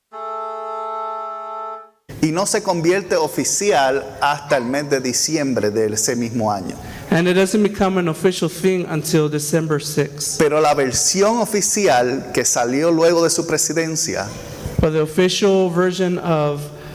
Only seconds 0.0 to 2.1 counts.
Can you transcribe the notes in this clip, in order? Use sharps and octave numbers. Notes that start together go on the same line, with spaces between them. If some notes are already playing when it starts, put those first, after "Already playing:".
A3 G#4 A4